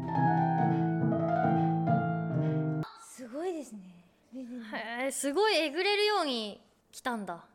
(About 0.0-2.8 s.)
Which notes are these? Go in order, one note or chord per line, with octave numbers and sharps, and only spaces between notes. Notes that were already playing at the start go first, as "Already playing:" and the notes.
Already playing: C3 E3 A#5
A5
C3 E3 G#5
F#5
G5
A2 E3 F#5
A2 E3
D#5
E5
F5
F#5
A2 E3 G5
A2 E3 F5
C3 D#3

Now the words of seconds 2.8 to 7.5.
すごいですね。へえすごいえぐれるように来たんだ。